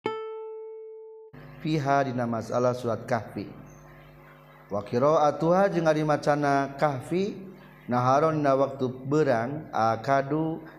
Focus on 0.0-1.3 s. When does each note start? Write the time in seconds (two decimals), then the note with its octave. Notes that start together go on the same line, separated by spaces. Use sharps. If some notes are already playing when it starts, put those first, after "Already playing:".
0.06 A4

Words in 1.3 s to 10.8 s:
fiha dina masalah surat kahfi. Wa qiraatuha jeung ari macana kahfi naharonna waktu berang akadu